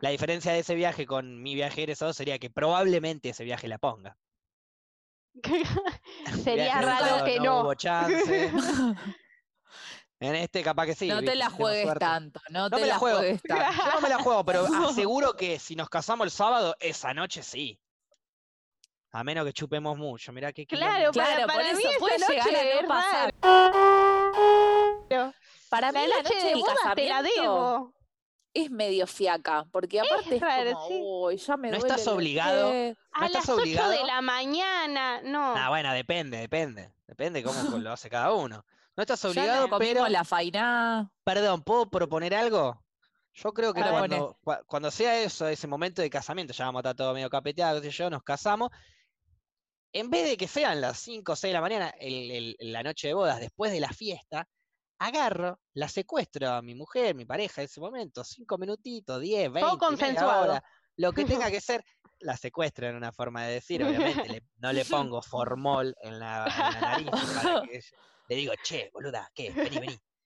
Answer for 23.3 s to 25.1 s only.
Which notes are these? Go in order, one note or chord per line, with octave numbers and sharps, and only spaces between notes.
F#4
G4
G#4